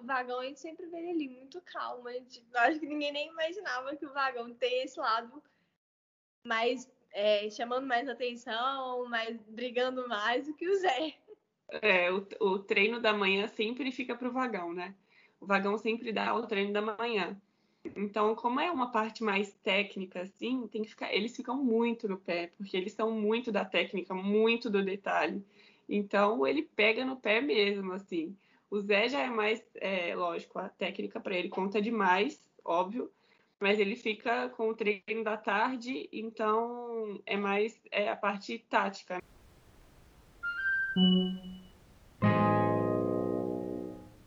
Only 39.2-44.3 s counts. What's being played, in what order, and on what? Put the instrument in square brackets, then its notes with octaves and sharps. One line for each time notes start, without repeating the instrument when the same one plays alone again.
[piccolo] F6
G6
[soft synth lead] F#3 [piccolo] F#7
[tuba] B1 [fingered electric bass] A2 E3 G#3 [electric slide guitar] C5 D#5 G#5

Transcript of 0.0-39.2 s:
O vagão, a gente sempre vê ele ali muito calmo. A gente, acho que ninguém nem imaginava que o vagão tem esse lado mais é, chamando mais atenção, mais brigando mais do que o Zé. É, o, o treino da manhã sempre fica para o vagão, né? O vagão sempre dá o treino da manhã. Então, como é uma parte mais técnica, assim, tem que ficar. Eles ficam muito no pé, porque eles são muito da técnica, muito do detalhe. Então, ele pega no pé mesmo, assim. O Zé já é mais, é, lógico, a técnica para ele conta demais, óbvio, mas ele fica com o treino da tarde, então é mais é a parte tática,